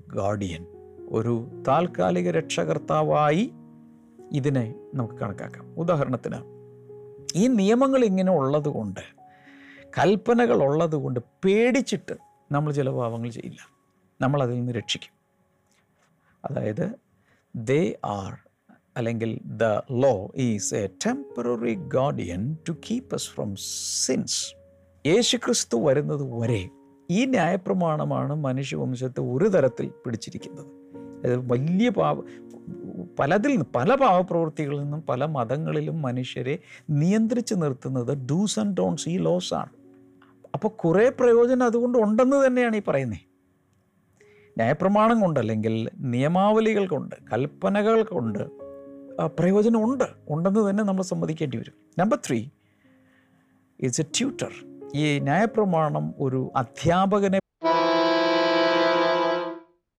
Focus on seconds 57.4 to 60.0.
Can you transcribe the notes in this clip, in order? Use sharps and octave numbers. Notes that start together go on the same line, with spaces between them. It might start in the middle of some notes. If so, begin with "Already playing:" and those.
E3 F3 E4